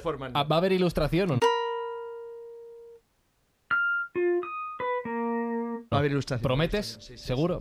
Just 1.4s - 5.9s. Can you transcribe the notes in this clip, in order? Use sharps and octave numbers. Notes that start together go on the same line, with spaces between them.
A#4 B5
F6
F4
D#6
B4
A#3